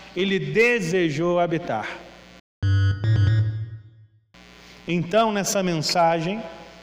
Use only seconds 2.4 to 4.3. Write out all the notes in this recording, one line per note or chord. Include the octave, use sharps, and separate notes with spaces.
G2
A2
G2
A2